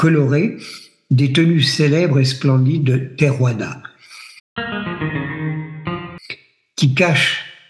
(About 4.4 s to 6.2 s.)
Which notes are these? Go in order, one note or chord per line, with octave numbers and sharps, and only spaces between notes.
A#3
G#3
F3
D#3
C#3
D#3
F3